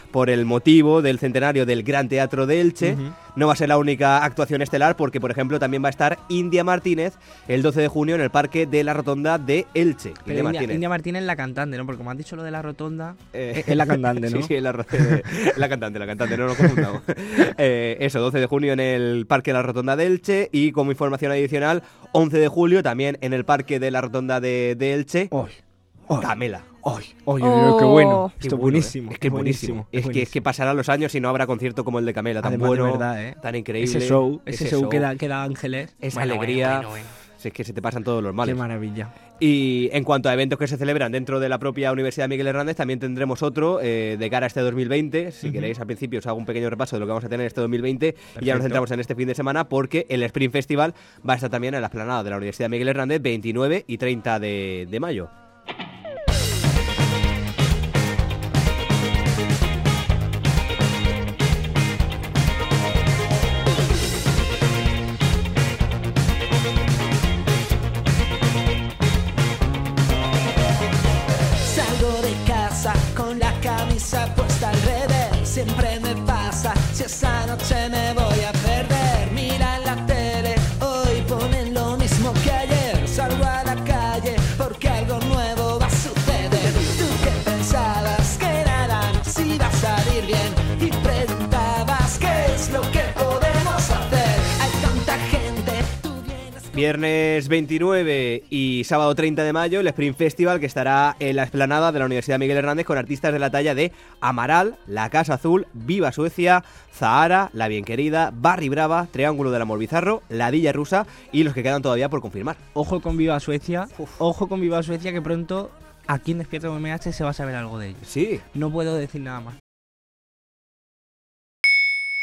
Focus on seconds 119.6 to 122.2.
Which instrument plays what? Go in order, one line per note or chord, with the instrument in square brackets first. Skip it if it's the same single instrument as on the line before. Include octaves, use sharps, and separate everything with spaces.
[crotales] C#7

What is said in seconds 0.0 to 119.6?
por el motivo del centenario del Gran Teatro de Elche, no va a ser la única actuación estelar porque, por ejemplo, también va a estar India Martínez el 12 de junio en el Parque de la Rotonda de Elche. Pero India, India Martínez es la cantante, ¿no? Porque como has dicho lo de la rotonda, Eh, es, es la cantante, ¿no? Sí, sí, la, ro- la cantante, la cantante, no nos confundamos. Eh, eso, 12 de junio en el Parque de la Rotonda de Elche y como información adicional, 11 de julio también en el Parque de la Rotonda de, de Elche, Hoy, hoy, Camela. hoy, Oh. qué bueno. Qué Esto es bueno, ¿eh? buenísimo. Es que es buenísimo. Es, que, es que pasarán los años y no habrá concierto como el de Camela, tan Además, bueno, de verdad, ¿eh? tan increíble. Ese show, ese, show, que da, que da Ángeles. esa Bueno, alegría. bueno, bueno, bueno. Si es que se te pasan todos los males. Qué maravilla. Y en cuanto a eventos que se celebran dentro de la propia Universidad Miguel Hernández, también tendremos otro eh, de cara a este 2020. Si queréis, al principio os hago un pequeño repaso de lo que vamos a tener este 2020 y ya nos Perfecto. centramos en este fin de semana porque el Spring Festival va a estar también en la esplanada de la Universidad Miguel Hernández 29 y 30 de, de mayo. Viernes 29 y sábado 30 de mayo, el Spring Festival que estará en la esplanada de la Universidad Miguel Hernández con artistas de la talla de Amaral, La Casa Azul, Viva Suecia, Zahara, La Bien Querida, Barry Brava, Triángulo del Amor Bizarro, La Dilla Rusa y los que quedan todavía por confirmar. Ojo con Viva Suecia. Ojo con Viva Suecia que pronto aquí en Despierta MH se va a saber algo de ellos. Sí, No puedo decir nada más.